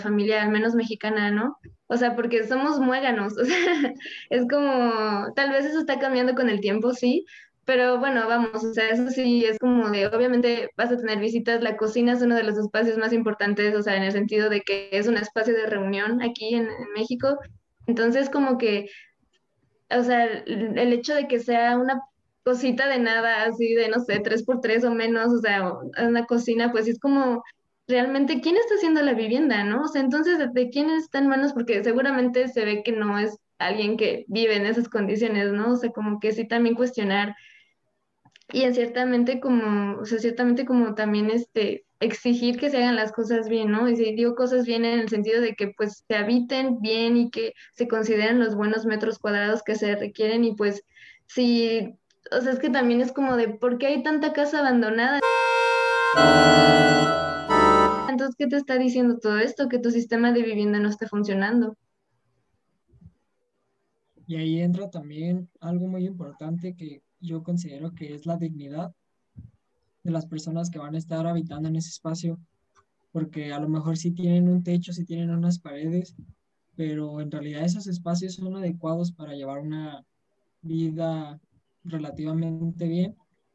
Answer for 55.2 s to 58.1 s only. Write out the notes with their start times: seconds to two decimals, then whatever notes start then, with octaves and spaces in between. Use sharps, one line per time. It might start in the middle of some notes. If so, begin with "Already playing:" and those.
55.21 A#4 C5
56.16 E2 D3 D#3 E5 F#6
57.49 D2 G3 D#4 A4 B5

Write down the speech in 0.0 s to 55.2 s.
familia, al menos mexicana, ¿no? O sea, porque somos muéganos, o sea, es como, tal vez eso está cambiando con el tiempo, sí, pero bueno, vamos, o sea, eso sí es como de, obviamente vas a tener visitas, la cocina es uno de los espacios más importantes, o sea, en el sentido de que es un espacio de reunión aquí en, México. Entonces, como que, o sea, el, el hecho de que sea una cosita de nada, así de, no sé, tres por tres o menos, o sea, una cocina, pues es como realmente quién está haciendo la vivienda, ¿no? O sea, entonces, ¿de quién está en manos? Porque seguramente se ve que no es alguien que vive en esas condiciones, ¿no? O sea, como que sí también cuestionar y en ciertamente como, o sea, ciertamente como también este, exigir que se hagan las cosas bien, ¿no? Y si digo cosas bien en el sentido de que pues se habiten bien y que se consideren los buenos metros cuadrados que se requieren y pues si, o sea, es que también es como de, ¿por qué hay tanta casa abandonada?